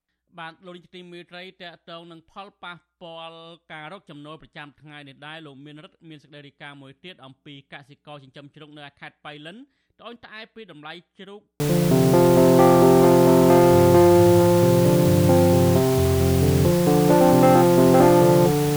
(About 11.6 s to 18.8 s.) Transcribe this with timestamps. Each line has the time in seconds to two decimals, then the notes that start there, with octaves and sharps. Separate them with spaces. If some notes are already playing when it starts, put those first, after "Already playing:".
Already playing: D3
11.69 F3
11.91 C3
12.13 F3
12.37 C3
12.59 F3 G4
12.82 C3
13.04 F3
13.27 C3
13.50 F3
13.72 G2
13.94 F3 F4
14.16 A2
14.40 F3
14.62 C3
14.85 D3 D4
15.07 G2
15.29 F3 C4
15.53 C3
15.75 C3
15.97 F2
16.20 F3
16.42 D3
16.65 F3
16.87 D3
17.10 F3 D4
17.21 C4
17.32 C3
17.43 C4
17.55 F3
17.77 C3
17.94 C4
18.00 F3 D4
18.22 D3
18.45 D3